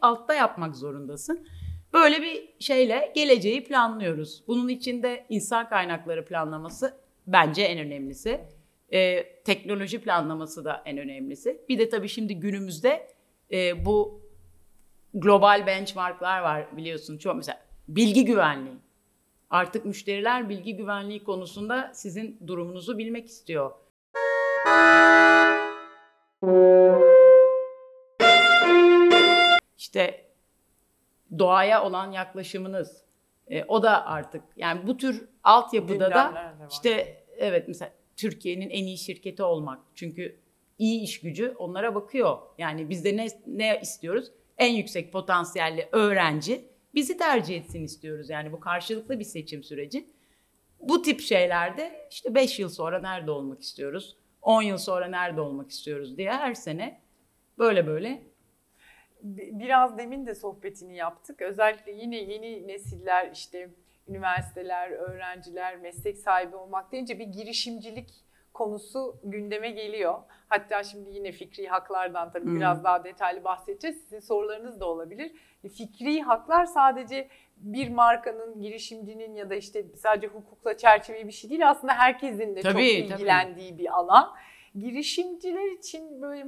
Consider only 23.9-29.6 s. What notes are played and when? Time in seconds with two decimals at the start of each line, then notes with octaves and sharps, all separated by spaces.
24.15 A#4 C#5
24.65 E4 G#4 D5 B5 D#6 F#6
26.43 F#3
26.90 C5
28.20 F5
28.64 F4
29.10 F5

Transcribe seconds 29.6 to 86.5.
İşte doğaya olan yaklaşımınız. e, o da artık yani bu tür altyapıda da işte evet mesela Türkiye'nin en iyi şirketi olmak. Çünkü iyi iş gücü onlara bakıyor. Yani biz de ne, ne istiyoruz? En yüksek potansiyelli öğrenci bizi tercih etsin istiyoruz. Yani bu karşılıklı bir seçim süreci. Bu tip şeylerde işte 5 yıl sonra nerede olmak istiyoruz? 10 yıl sonra nerede olmak istiyoruz diye her sene böyle böyle biraz demin de sohbetini yaptık. Özellikle yine yeni nesiller işte üniversiteler, öğrenciler, meslek sahibi olmak deyince bir girişimcilik konusu gündeme geliyor. Hatta şimdi yine fikri haklardan tabii hmm. biraz daha detaylı bahsedeceğiz. Sizin sorularınız da olabilir. E, fikri haklar sadece bir markanın, girişimcinin ya da işte sadece hukukla çerçeveli bir şey değil. Aslında herkesin de tabii, çok ilgilendiği tabii. bir alan girişimciler için böyle